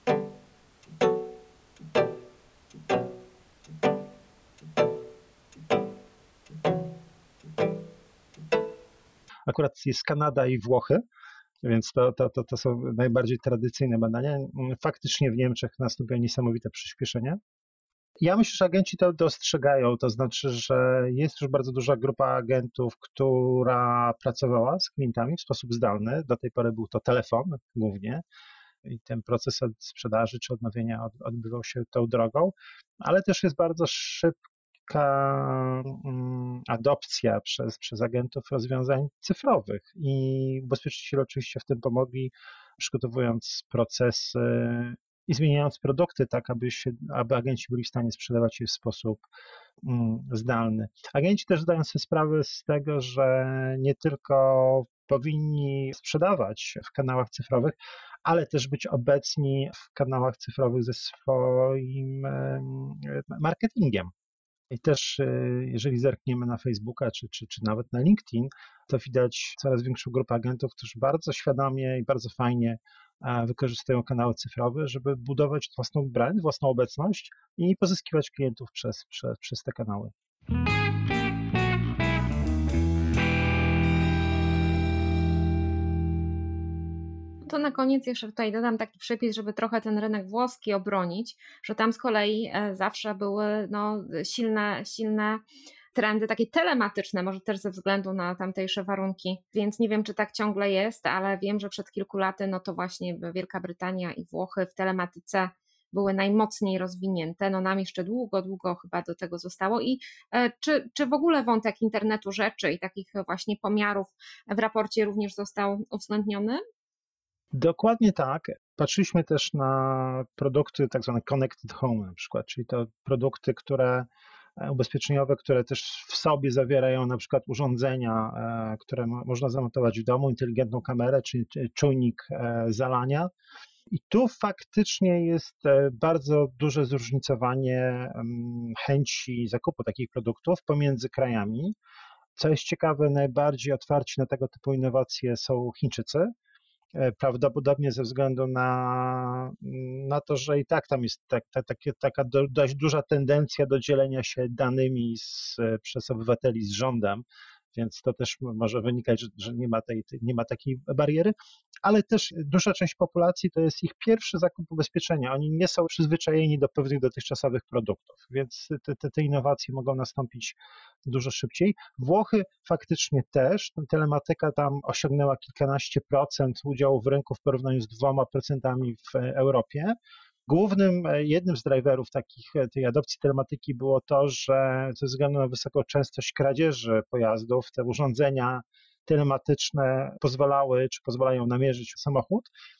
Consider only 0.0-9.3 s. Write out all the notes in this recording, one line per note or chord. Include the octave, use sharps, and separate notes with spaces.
D3 G3 B3
F#3 B3 F#4 A4
B2 A3 E4 G4 D5
B2 F#3 C#4 G4
D3 G3 B3 D4
B2 A3 E4 A4 D5
A2 G3 B3 E4
E2 C#3 F#3
A2 E3 G3
A3 E4 B4 E5